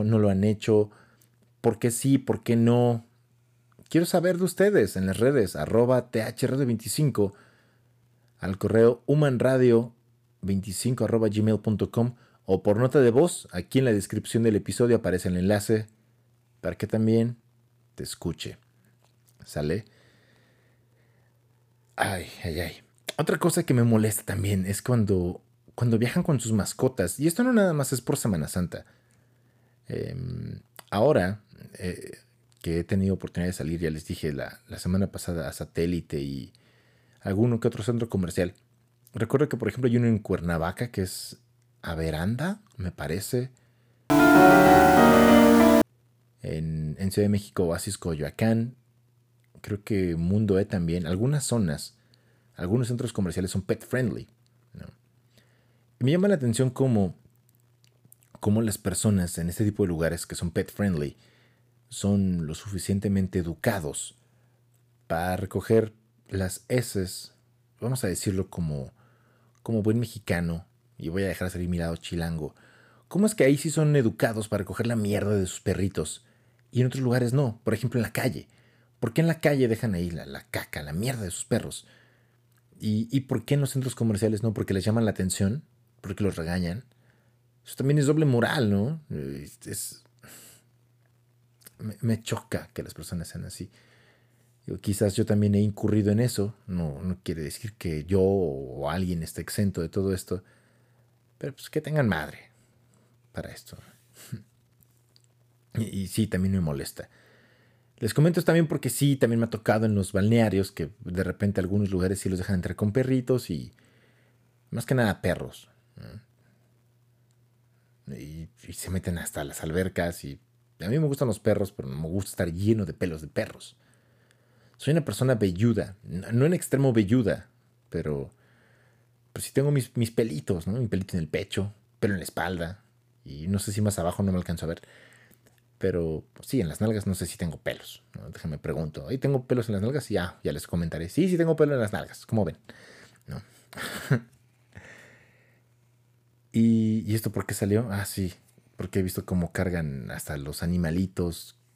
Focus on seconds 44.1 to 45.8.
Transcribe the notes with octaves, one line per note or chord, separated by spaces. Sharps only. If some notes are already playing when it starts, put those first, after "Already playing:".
Already playing: D3 E4
F4
F#3 F#4
G4
D#2 F#4
A#3 D#4
D4
A#3 D4
D4 E4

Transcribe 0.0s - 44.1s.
¿No lo han hecho? ¿Por qué sí? ¿Por qué no? Quiero saber de ustedes en las redes, arroba thrd25, al correo humanradio25 arroba gmail.com o por nota de voz. Aquí en la descripción del episodio aparece el enlace para que también te escuche. ¿Sale? Ay, ay, ay. Otra cosa que me molesta también es cuando cuando viajan con sus mascotas, y esto no nada más es por Semana Santa. Em, ahora eh, que he tenido oportunidad de salir, ya les dije la, semana pasada a satélite y alguno que otro centro comercial. Recuerdo que, por ejemplo, hay uno en Cuernavaca que es a Veranda, me parece.